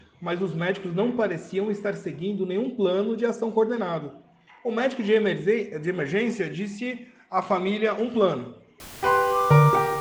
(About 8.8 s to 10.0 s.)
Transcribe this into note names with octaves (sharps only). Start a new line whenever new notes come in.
G4 B4 C6
D6
D3 A#4
G4 F#5 G5